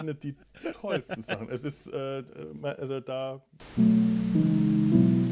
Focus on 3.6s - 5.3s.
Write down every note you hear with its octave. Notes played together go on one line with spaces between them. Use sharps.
B2 F#3 A3
C#3 E3 G#3 D#4
B2 F#3 B3 E4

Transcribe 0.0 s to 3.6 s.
findet die tollsten Sachen. Es ist, äh, also da,